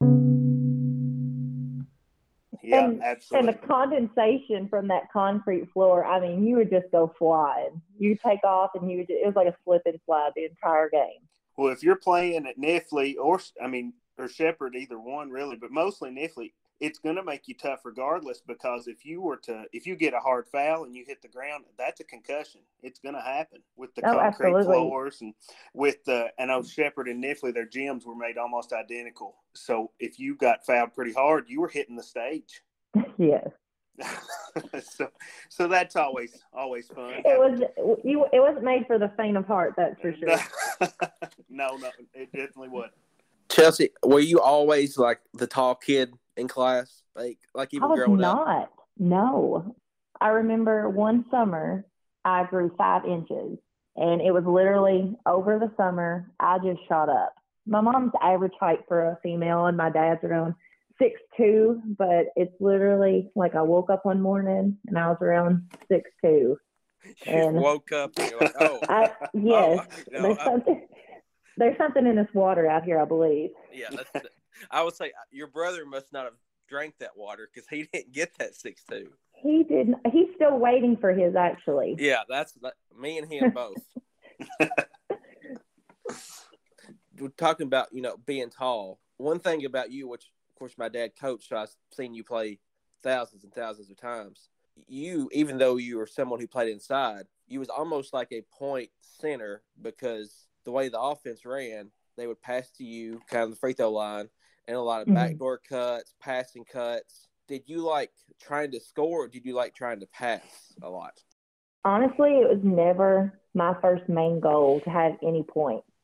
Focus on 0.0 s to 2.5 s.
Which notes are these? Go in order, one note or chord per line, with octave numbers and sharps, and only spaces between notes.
C#3 B3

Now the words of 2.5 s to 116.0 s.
Yeah, and, absolutely. And the condensation from that concrete floor, I mean, you would just go flying. You take off and you would, it was like a slip and slide the entire game. Well, if you're playing at Knifley or I mean or Shepherd, either one really, but mostly Knifley, it's going to make you tough regardless because if you were to if you get a hard foul and you hit the ground, that's a concussion. It's going to happen with the Oh, concrete absolutely. floors and with the and know Shepherd and Knifley, their gyms were made almost identical. So if you got fouled pretty hard, you were hitting the stage. yes. so so that's always always fun. It was, you, it wasn't made for the faint of heart, that's for sure. no, no, it definitely wasn't. Chelsea, were you always like the tall kid in class? Like like I even was growing up? not. No. I remember one summer I grew five inches and it was literally over the summer I just shot up. My mom's average height for a female and my dad's around six two, but it's literally like I woke up one morning and I was around six two. You And- woke up and you're like, oh, I yes. oh, no, there's I- something there's something in this water out here, I believe. yeah. That's, I would say uh, your brother must not have drank that water because he didn't get that six two. He didn't he's still waiting for his actually. Yeah, that's that, me and him both. We're talking about you know being tall. One thing about you, which of course my dad coached, so I've seen you play thousands and thousands of times. You, even though you were someone who played inside, you was almost like a point center because the way the offense ran, they would pass to you kind of the free throw line and a lot of Mhm. backdoor cuts, passing cuts. Did you like trying to score or did you like trying to pass a lot? Honestly, it was never my first main goal to have any points.